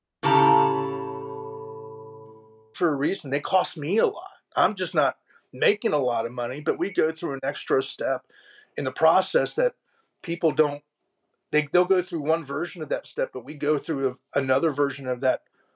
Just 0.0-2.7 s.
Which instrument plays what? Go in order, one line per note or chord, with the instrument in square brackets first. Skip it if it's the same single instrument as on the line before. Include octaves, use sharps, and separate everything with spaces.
[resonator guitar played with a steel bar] A2 C#3 G4 A4 A5 A#5